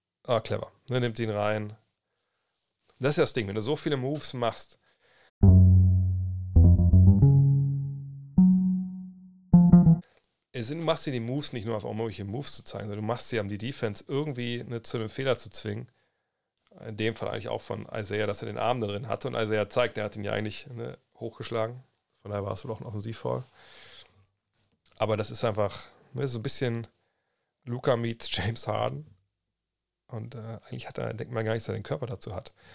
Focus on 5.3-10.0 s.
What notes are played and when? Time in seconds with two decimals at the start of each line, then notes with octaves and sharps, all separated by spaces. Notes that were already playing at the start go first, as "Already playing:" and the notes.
5.43 G2
5.48 F#2
6.56 E2
6.64 F2
6.78 F2
6.93 F#2
7.07 G2
7.22 C#3
8.38 F#3
9.53 F3
9.73 F3
9.86 E3